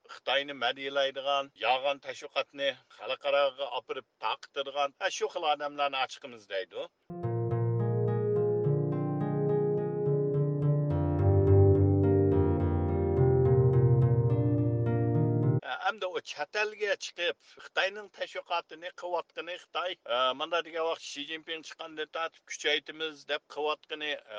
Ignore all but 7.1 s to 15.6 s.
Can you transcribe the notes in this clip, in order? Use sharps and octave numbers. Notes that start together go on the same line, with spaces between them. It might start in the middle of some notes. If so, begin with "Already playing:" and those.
Already playing: F3
A#2
A#2
G#3
G#3
F3
D3
C4
G#3
G#3
G#3
D3
D3
D3
F2
G2
G2
G2
A#3
F2
F2
G3
C3
A#2
A#2
A#2
D4
D4
A#3
D#3
C3